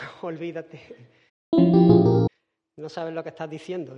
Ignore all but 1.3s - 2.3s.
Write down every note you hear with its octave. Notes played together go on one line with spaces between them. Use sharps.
E4
F3 C#4 F4
F3 E4 G4
A#2 F4 G#4
A#2 G4 A#4